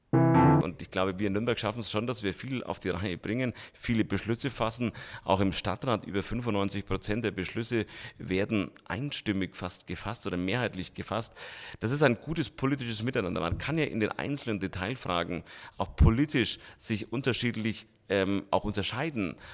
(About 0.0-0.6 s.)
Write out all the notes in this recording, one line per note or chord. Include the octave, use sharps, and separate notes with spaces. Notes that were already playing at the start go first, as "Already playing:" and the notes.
C3 E3
F2
D3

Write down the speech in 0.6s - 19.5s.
Und ich glaube, wir in Nürnberg schaffen es schon, dass wir viel auf die Reihe bringen, viele Beschlüsse fassen. Auch im Stadtrat über 95 Prozent der Beschlüsse werden einstimmig fast gefasst oder mehrheitlich gefasst. Das ist ein gutes politisches Miteinander. Man kann ja in den einzelnen Detailfragen auch politisch sich unterschiedlich ähm, auch unterscheiden